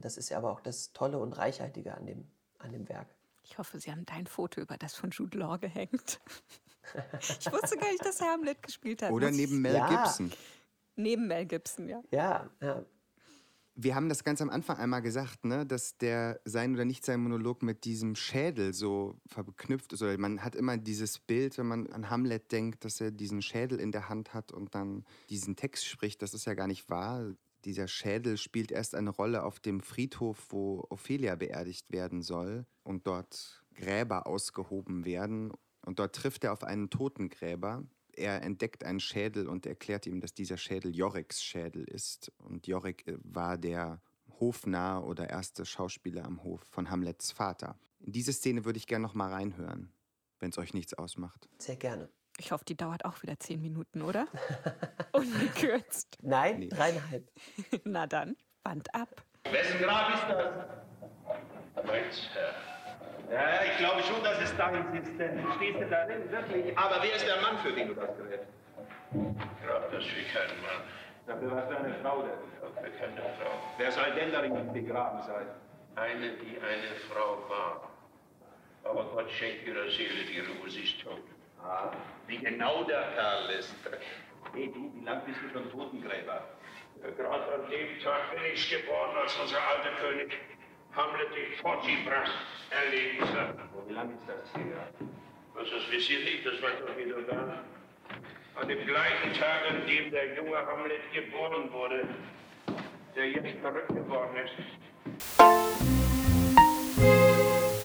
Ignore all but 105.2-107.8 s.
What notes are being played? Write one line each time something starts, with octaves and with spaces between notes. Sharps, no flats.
A3 F4 A4
B1 C4
A1 F2
D#4 A#5
A2 F3 B3 G#4 C5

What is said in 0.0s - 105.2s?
Das ist ja aber auch das Tolle und Reichhaltige an dem, an dem Werk. Ich hoffe, Sie haben dein Foto über das von Jude Law gehängt. Ich wusste gar nicht, dass er Hamlet gespielt hat. Oder neben Mel Ja. Gibson. Neben Mel Gibson, ja. Ja, ja. Wir haben das ganz am Anfang einmal gesagt, ne, dass der Sein- oder Nicht-Sein-Monolog mit diesem Schädel so verknüpft ist. Oder man hat immer dieses Bild, wenn man an Hamlet denkt, dass er diesen Schädel in der Hand hat und dann diesen Text spricht. Das ist ja gar nicht wahr. Dieser Schädel spielt erst eine Rolle auf dem Friedhof, wo Ophelia beerdigt werden soll und dort Gräber ausgehoben werden. Und dort trifft er auf einen Totengräber. Er entdeckt einen Schädel und erklärt ihm, dass dieser Schädel Joriks Schädel ist. Und Jorik äh, war der Hofnarr oder erste Schauspieler am Hof von Hamlets Vater. In diese Szene würde ich gerne noch mal reinhören, wenn es euch nichts ausmacht. Sehr gerne. Ich hoffe, die dauert auch wieder zehn Minuten, oder? Ungekürzt. Nein, Nee. dreieinhalb. Na dann, Band ab. Wessen Grab ist das? Meins, Herr. Ja, ich glaube schon, dass es deins ist, denn du stehst ja darin, wirklich. Aber wer ist der Mann, für den du das gräbst? Grab das für keinen Mann. Dafür was für eine Frau denn? Für keine Frau. Wer soll denn darin begraben sein? Eine, die eine Frau war. Aber Gott schenkt ihrer Seele die Ruhe, sie ist tot. Ah, wie genau der Kerl ist. Hey, du, wie lang bist du schon Totengräber? Gerade an dem Tag bin ich geboren, als unser alter König Hamlet die Fortibras erlegt hat. Wie lang ist das her? Was, das wisst ihr nicht, das war doch wieder da. An dem gleichen Tag, an dem der junge Hamlet geboren wurde, der jetzt verrückt geworden ist